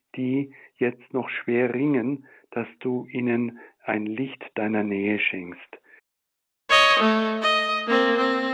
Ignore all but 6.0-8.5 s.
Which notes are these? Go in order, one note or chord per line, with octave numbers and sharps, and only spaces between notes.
C#5 D#5
A3
D#5
A#3 C4
C4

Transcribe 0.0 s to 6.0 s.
die jetzt noch schwer ringen, dass du ihnen ein Licht deiner Nähe schenkst.